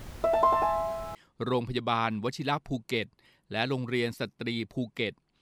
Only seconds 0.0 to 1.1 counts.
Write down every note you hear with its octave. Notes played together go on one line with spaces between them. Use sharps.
E5
A5
C6
A5
G#5